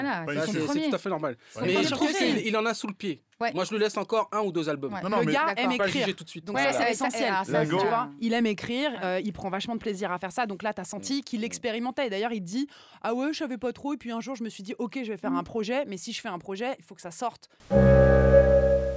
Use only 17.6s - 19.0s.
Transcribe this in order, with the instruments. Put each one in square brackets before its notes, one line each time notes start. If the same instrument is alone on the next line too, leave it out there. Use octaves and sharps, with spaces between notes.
[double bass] C2 [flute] C#5